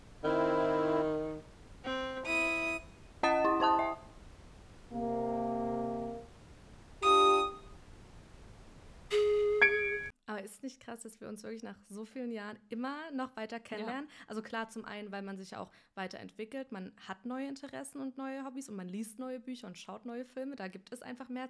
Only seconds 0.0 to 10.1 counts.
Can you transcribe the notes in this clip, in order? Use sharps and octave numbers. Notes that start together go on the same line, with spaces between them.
D#3 C4 E4
C4
E4 D#6
C#4 D#5 F#5 D#6 A6 E7
E4
E4 C5 A5 D#6
E5
C3 A#3
D4 F4 G4 D#6
G#4
G#6 C#7 D7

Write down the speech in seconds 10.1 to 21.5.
Aber ist nicht krass, dass wir uns wirklich nach so vielen Jahren immer noch weiter kennenlernen? Ja. Also klar, zum einen, weil man sich auch weiterentwickelt, man hat neue Interessen und neue Hobbys und man liest neue Bücher und schaut neue Filme, da gibt es einfach mehr